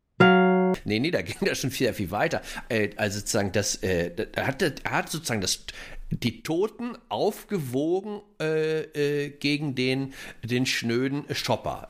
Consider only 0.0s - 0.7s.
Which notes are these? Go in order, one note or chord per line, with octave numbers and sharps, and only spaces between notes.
F#3 F5